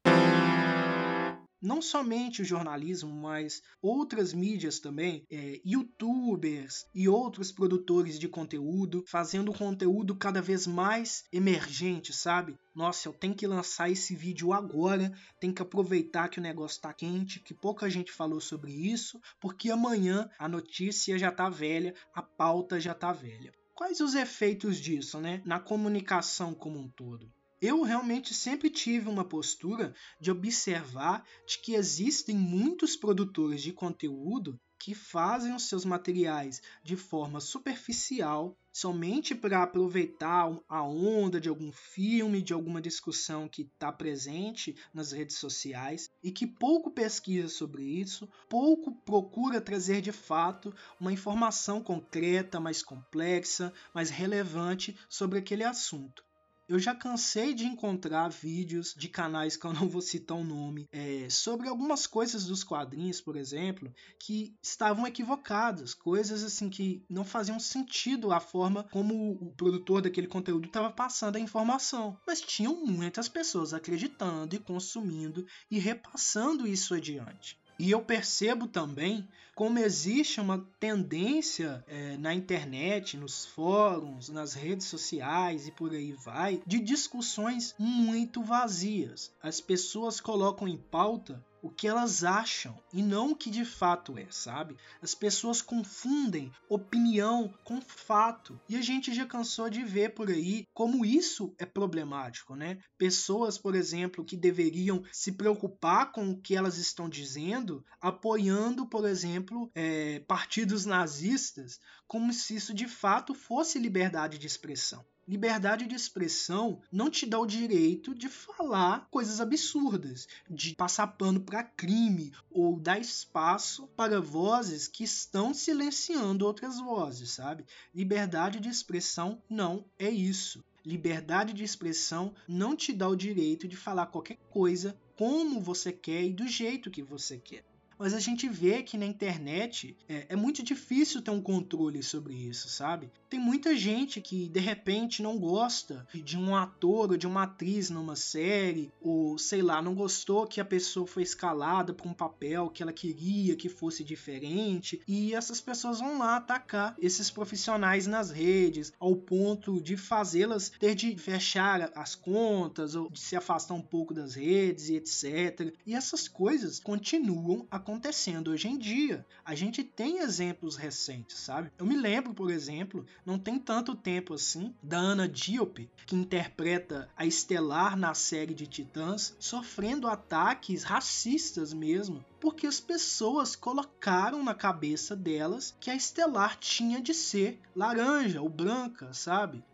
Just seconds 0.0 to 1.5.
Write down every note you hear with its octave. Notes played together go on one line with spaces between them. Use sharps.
E3 F3 G3 C4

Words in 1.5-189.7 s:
Não somente o jornalismo, mas outras mídias também, é, youtubers e outros produtores de conteúdo, fazendo conteúdo cada vez mais emergente, sabe? Nossa, eu tenho que lançar esse vídeo agora, tem que aproveitar que o negócio tá quente, que pouca gente falou sobre isso, porque amanhã a notícia já tá velha, a pauta já tá velha. Quais os efeitos disso, né, na comunicação como um todo? Eu realmente sempre tive uma postura de observar de que existem muitos produtores de conteúdo que fazem os seus materiais de forma superficial, somente para aproveitar a onda de algum filme, de alguma discussão que está presente nas redes sociais e que pouco pesquisa sobre isso, pouco procura trazer de fato uma informação concreta, mais complexa, mais relevante sobre aquele assunto. Eu já cansei de encontrar vídeos de canais que eu não vou citar o nome é, sobre algumas coisas dos quadrinhos, por exemplo, que estavam equivocadas, coisas assim que não faziam sentido a forma como o produtor daquele conteúdo estava passando a informação. Mas tinham muitas pessoas acreditando e consumindo e repassando isso adiante. E eu percebo também como existe uma tendência é, na internet, nos fóruns, nas redes sociais e por aí vai, de discussões muito vazias. As pessoas colocam em pauta o que elas acham e não o que de fato é, sabe? As pessoas confundem opinião com fato. E a gente já cansou de ver por aí como isso é problemático, né? Pessoas, por exemplo, que deveriam se preocupar com o que elas estão dizendo, apoiando, por exemplo, é, partidos nazistas, como se isso de fato fosse liberdade de expressão. Liberdade de expressão não te dá o direito de falar coisas absurdas, de passar pano para crime ou dar espaço para vozes que estão silenciando outras vozes, sabe? Liberdade de expressão não é isso. Liberdade de expressão não te dá o direito de falar qualquer coisa como você quer e do jeito que você quer. Mas a gente vê que na internet é, é, muito difícil ter um controle sobre isso, sabe? Tem muita gente que de repente não gosta de um ator ou de uma atriz numa série, ou sei lá, não gostou que a pessoa foi escalada para um papel que ela queria que fosse diferente, e essas pessoas vão lá atacar esses profissionais nas redes, ao ponto de fazê-las ter de fechar as contas ou de se afastar um pouco das redes e etc. E essas coisas continuam acontecendo acontecendo hoje em dia. A gente tem exemplos recentes, sabe? Eu me lembro, por exemplo, não tem tanto tempo assim, da Ana Diop, que interpreta a Estelar na série de Titãs, sofrendo ataques racistas mesmo porque as pessoas colocaram na cabeça delas que a Estelar tinha de ser laranja ou branca, sabe?